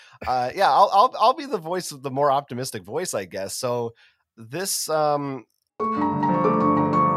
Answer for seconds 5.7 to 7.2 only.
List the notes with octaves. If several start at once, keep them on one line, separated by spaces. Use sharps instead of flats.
A3 C#6
G2
A#5
G1
A#5
F3
C#6
A3 D6
G2 C#6
G1 A#5
F3 C#6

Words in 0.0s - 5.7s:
Uh, yeah, I'll, I'll I'll be the voice of the more optimistic voice, I guess. So this, um,